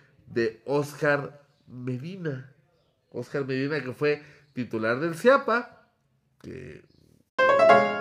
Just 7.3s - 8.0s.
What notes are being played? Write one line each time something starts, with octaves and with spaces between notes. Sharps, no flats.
C5
C#5
E5
G#3 C#5 F5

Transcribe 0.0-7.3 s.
de Oscar Medina. Oscar Medina que fue titular del CIAPA, que